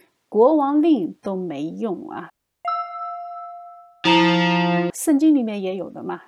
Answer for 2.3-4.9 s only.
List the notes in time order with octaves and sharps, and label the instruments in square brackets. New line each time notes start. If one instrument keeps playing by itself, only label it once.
[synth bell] F5 E6
[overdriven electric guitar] F3 [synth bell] E4 A#5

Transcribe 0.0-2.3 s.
国王令都没用啊！